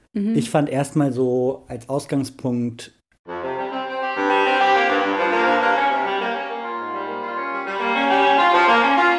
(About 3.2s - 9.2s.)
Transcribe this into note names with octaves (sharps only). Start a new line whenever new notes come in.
F2
C3
G3
C4
C4
G4
G2
G3
C4
G4
A#3
G2
G2
F3
A#3
G2
A#3
C#4
C3
G3
A#3
C#4
A#3
F4
G#2
G3
A#3
F4
C#4
G3
G3
A#3
C#4
G3
C#4
F4
F3
A#3
C#4
F4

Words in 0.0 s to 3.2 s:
Mhm. Ich fand erstmal so als Ausgangspunkt